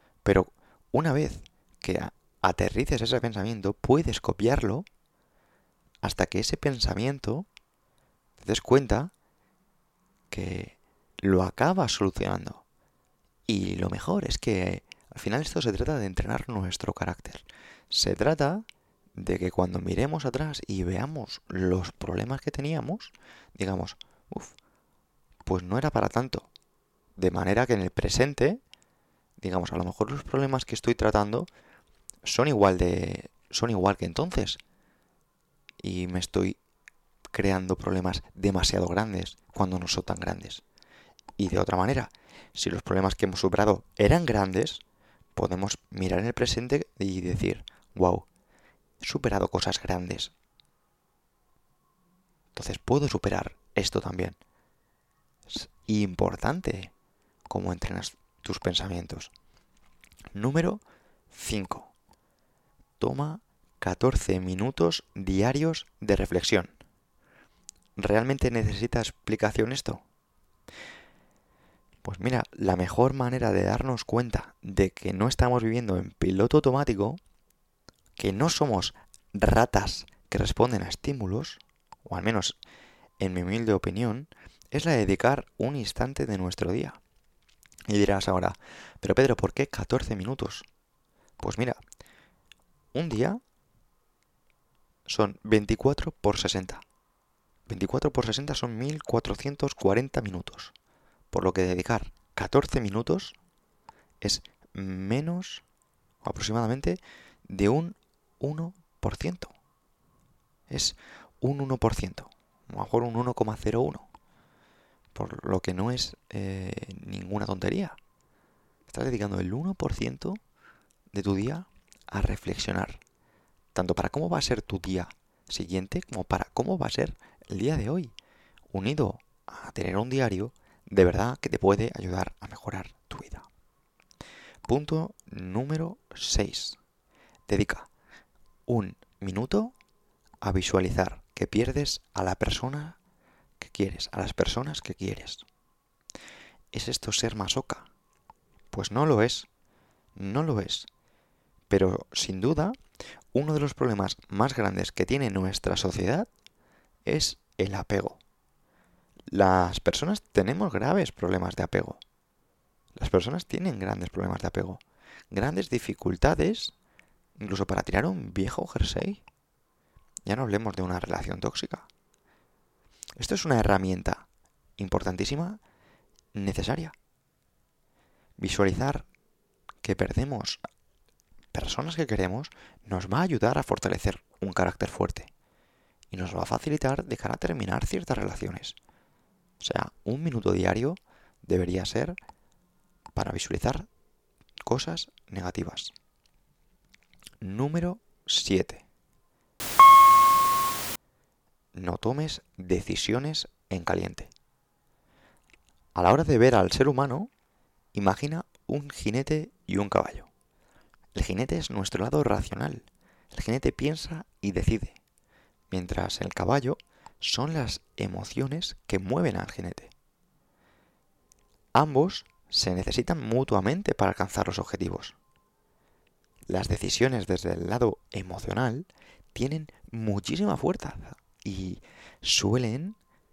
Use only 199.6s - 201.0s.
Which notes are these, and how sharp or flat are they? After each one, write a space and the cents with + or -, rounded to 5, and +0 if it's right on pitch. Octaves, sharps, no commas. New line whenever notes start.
C#6 -35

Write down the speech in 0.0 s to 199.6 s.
Pero una vez que aterrices ese pensamiento, puedes copiarlo hasta que ese pensamiento te des cuenta que lo acabas solucionando. Y lo mejor es que al final esto se trata de entrenar nuestro carácter. Se trata de que cuando miremos atrás y veamos los problemas que teníamos, digamos, uff, pues no era para tanto. De manera que en el presente, digamos, a lo mejor los problemas que estoy tratando son igual de son igual que entonces. Y me estoy creando problemas demasiado grandes cuando no son tan grandes. Y de otra manera, si los problemas que hemos superado eran grandes, podemos mirar en el presente y decir, wow, he superado cosas grandes. Entonces puedo superar esto también. Es importante cómo entrenas tus pensamientos. Número 5. Toma 14 minutos diarios de reflexión. ¿Realmente necesita explicación esto? Pues mira, la mejor manera de darnos cuenta de que no estamos viviendo en piloto automático, que no somos ratas que responden a estímulos, o al menos en mi humilde opinión, es la de dedicar un instante de nuestro día. Y dirás ahora, pero Pedro, ¿por qué 14 minutos? Pues mira, un día son 24 por 60. 24 por 60 son 1440 minutos. Por lo que dedicar 14 minutos es menos aproximadamente de un 1%. Es un 1%, a lo mejor un 1,01. Por lo que no es eh, ninguna tontería. Estás dedicando el 1% de tu día a reflexionar. Tanto para cómo va a ser tu día siguiente como para cómo va a ser el día de hoy. Unido a tener un diario de verdad que te puede ayudar a mejorar tu vida. Punto número 6. Dedica un minuto a visualizar que pierdes a la persona que quieres, a las personas que quieres. ¿Es esto ser masoca? Pues no lo es. No lo es. Pero sin duda, uno de los problemas más grandes que tiene nuestra sociedad es el apego las personas tenemos graves problemas de apego. Las personas tienen grandes problemas de apego. Grandes dificultades, incluso para tirar un viejo jersey. Ya no hablemos de una relación tóxica. Esto es una herramienta importantísima, necesaria. Visualizar que perdemos personas que queremos nos va a ayudar a fortalecer un carácter fuerte y nos va a facilitar de cara a terminar ciertas relaciones. O sea, un minuto diario debería ser para visualizar cosas negativas. Número 7.